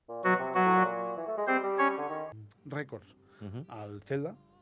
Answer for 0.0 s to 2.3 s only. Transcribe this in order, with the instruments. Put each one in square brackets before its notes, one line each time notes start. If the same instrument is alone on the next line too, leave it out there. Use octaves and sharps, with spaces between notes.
[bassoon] A#2
[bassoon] B2 [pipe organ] F#3 F#4
[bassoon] C3
[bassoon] B2 [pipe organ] F#3 F#4
[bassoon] A2
A#2
E3
A3
G#3
[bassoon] G3 [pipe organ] C4 C5
[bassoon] G3
[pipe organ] C#4 C#5
[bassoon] D3
D#3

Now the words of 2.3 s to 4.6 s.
rècords Uh -huh. al Zelda,